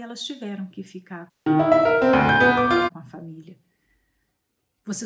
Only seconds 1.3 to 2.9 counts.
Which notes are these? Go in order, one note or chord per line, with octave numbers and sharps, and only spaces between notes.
D#3
E4
E5
A#4
C4
D2
G6
B3
D6
F4